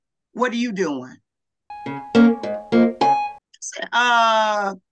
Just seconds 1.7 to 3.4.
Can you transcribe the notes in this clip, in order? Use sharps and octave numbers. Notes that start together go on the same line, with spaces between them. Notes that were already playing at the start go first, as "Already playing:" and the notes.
Already playing: G#5
C#3
A#3 C#4
G#2
F3 A#3 D#4
C#3 G#5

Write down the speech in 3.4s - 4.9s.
"Uh,